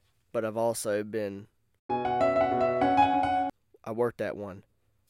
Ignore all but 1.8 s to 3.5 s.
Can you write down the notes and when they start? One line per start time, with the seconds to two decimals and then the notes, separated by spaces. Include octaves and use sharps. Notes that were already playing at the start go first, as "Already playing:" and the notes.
1.89 B2 G#5
2.05 F#5
2.20 C#4 E5
2.36 E5
2.41 F#5
2.51 B2
2.61 E5
2.81 C#4 F#5
2.97 G#5
3.02 F#5
3.13 C#4
3.23 F#5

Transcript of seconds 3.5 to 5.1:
I worked at one.